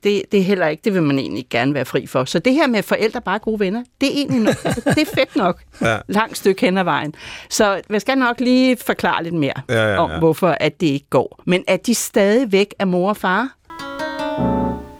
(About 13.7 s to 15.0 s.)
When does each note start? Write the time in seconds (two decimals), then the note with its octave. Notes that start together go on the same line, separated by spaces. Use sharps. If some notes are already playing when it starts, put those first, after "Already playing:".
Already playing: E4
13.79 C#4
13.99 D#4
14.19 D4
14.38 C#2 B2 F#3 A3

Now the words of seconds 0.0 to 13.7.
Det, det er heller ikke, det vil man egentlig gerne være fri for. Så det her med forældre bare gode venner, det er egentlig nok, altså, det er fedt nok. Ja. Langt stykke hen ad vejen. Så jeg skal nok lige forklare lidt mere Ja, ja, ja. om, hvorfor at det ikke går. Men at de stadigvæk er mor og far,